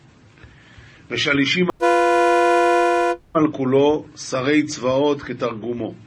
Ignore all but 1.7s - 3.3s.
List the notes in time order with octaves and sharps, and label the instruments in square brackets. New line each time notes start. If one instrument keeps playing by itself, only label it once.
[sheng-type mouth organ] F4 B4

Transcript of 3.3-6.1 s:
על כולו, שרי צבאות כתרגומו.